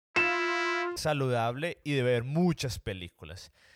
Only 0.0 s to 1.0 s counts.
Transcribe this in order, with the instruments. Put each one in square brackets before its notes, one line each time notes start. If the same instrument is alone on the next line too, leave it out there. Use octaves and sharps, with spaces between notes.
[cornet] E4 [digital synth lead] F4 [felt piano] E7